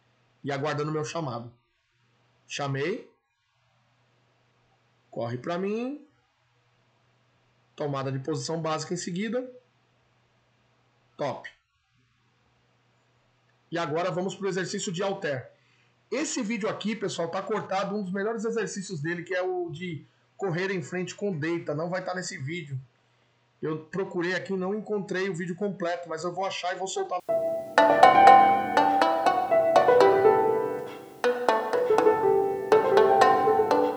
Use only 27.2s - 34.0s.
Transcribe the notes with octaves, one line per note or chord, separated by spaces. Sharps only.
E5
D4 E5
D5
C4 F#5
G5
C4 F#5
D4 G5
E4
F#4 F#5
E5
F#4 D5
B4
E4 G4
G4
A4
B3
A3
F#3 B4
A4
E3
A4
G4
G3 A4
C5
G4
A3 A4
G5
C4 F#5
A4
A4
D4 B4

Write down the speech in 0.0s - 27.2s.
E aguardando o meu chamado. Chamei. Corre para mim. Tomada de posição básica em seguida. Top. E agora vamos para o exercício de alter. Esse vídeo aqui, pessoal, tá cortado um dos melhores exercícios dele, que é o de correr em frente com Deita. Não vai estar nesse vídeo. Eu procurei aqui não encontrei o vídeo completo, mas eu vou achar e vou soltar